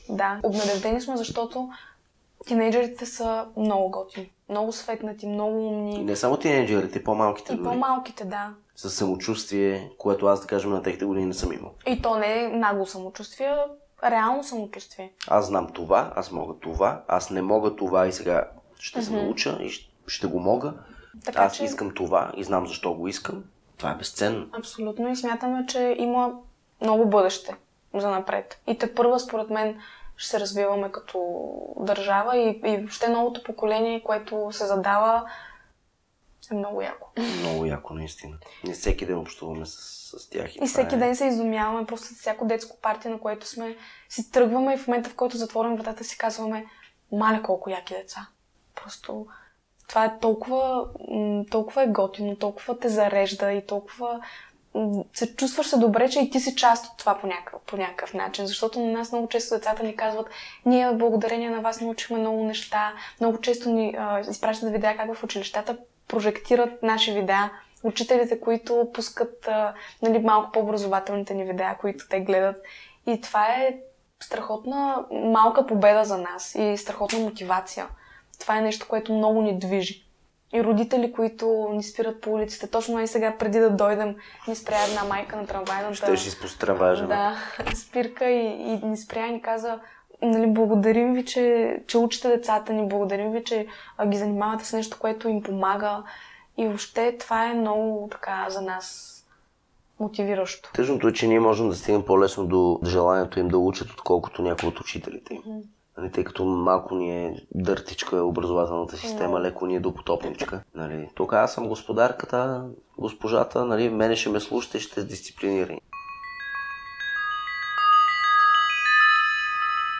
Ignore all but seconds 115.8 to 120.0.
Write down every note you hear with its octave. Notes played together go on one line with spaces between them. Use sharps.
C#6
C#6
B6
G#6
C#6
C#6
B6
G#6
D#6
F#7
B6
G#6
D#6
F#7
B6
G#6
E6
F#7
D#7
A6
E6
F#7
D#7
A6
E6
E6